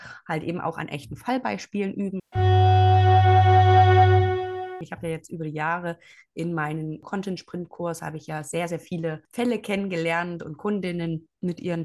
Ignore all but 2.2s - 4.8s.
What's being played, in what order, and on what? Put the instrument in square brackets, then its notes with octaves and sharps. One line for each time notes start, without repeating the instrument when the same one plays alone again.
[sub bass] G2 [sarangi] F#4